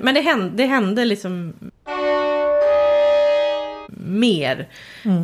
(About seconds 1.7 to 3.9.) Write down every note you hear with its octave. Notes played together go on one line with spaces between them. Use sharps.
D4 F#4 D5
D#4 G4 G#4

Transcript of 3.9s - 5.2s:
mer. Mm.